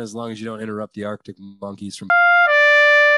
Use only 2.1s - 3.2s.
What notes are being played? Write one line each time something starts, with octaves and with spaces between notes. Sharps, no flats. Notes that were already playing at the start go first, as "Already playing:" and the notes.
Already playing: F5
D5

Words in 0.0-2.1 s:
as long as you don't interrupt the Arctic monkeys from